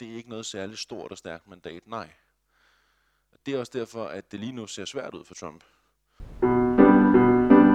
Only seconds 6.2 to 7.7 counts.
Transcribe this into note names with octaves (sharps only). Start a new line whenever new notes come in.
B2
G3 B3 D4
B2
G3 B3 D4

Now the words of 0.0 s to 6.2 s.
det er ikke noget særligt stort og stærkt mandat. Nej. Det er også derfor, at det lige nu ser svært ud for Trump.